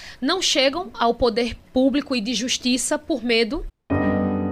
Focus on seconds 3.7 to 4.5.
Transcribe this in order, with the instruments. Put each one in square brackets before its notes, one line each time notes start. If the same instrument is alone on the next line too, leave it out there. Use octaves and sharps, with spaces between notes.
[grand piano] F#2 D3 G3 B3 D#5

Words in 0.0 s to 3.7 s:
não chegam ao poder público e de justiça por medo.